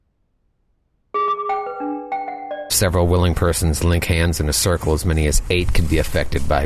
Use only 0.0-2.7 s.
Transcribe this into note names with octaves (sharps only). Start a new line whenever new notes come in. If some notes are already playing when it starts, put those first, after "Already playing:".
G#4
D6
G5
B4
D4
G5
F#5
D5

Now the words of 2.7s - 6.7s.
several willing persons link hands in a circle, as many as eight can be affected by